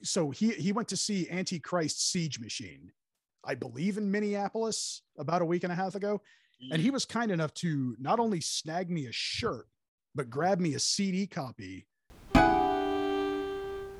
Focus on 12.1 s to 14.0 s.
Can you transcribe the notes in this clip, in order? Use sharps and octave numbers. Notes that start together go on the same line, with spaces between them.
D4 E4 G4 G#4 F#5